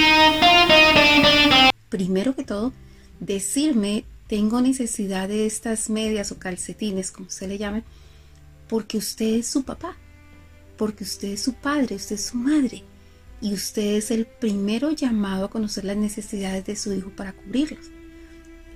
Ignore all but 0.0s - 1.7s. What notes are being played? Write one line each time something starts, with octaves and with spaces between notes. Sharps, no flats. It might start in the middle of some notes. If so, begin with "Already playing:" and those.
Already playing: D#4
F4
D#4
D4
D4
C4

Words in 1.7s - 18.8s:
primero que todo, decirme, tengo necesidad de estas medias o calcetines, como se le llame, porque usted es su papá, porque usted es su padre, usted es su madre, y usted es el primero llamado a conocer las necesidades de su hijo para cubrirlos.